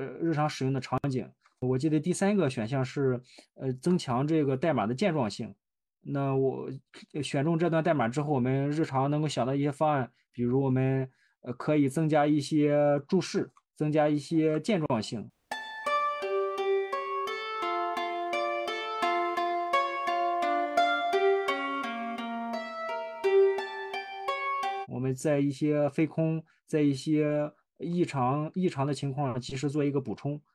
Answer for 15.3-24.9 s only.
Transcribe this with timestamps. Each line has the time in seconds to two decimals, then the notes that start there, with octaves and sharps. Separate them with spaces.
15.51 A5
15.86 D5
16.22 G4
16.58 G4
16.92 C#5
17.27 A4
17.62 F4
17.97 F4
18.33 D5
18.68 A4
19.02 F4
19.37 F4
19.73 C#5
20.07 F4
20.42 D4
20.77 F5
21.13 G4
21.48 C#4
21.83 A#3
22.18 A#3
22.53 E5
22.89 A#4
23.24 G4
23.58 A5
23.94 G5
24.28 C#5
24.63 G4